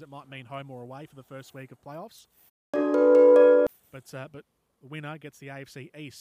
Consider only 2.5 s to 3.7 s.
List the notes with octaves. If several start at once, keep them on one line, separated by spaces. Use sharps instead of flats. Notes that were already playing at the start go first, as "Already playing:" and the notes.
D4 F#4 A4 D5
B4
B4
D5